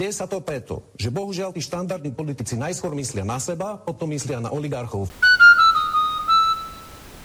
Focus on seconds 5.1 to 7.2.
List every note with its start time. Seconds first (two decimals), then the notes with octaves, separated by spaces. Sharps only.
5.22 F#6
5.40 F6
5.58 E6
5.75 D#6
5.93 D#6
6.28 E6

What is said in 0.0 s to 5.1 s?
deje sa to preto, že bohužiaľ tí štandardní politici najskôr myslia na seba, potom myslia na oligarchov